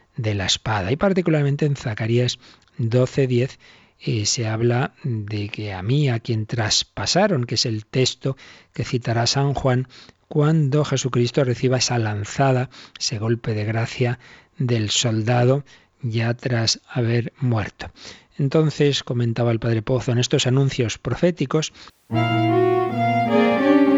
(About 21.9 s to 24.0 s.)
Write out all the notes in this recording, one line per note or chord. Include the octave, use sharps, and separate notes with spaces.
A#2 E4 F5
F4 F#4
A#2 B3 F5
A#3 C4 G#4 D5
C#4 D4 G4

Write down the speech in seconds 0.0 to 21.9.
de la espada. Y particularmente en Zacarías 12:10 eh, se habla de que a mí, a quien traspasaron, que es el texto que citará San Juan, cuando Jesucristo reciba esa lanzada, ese golpe de gracia del soldado ya tras haber muerto. Entonces, comentaba el padre Pozo, en estos anuncios proféticos,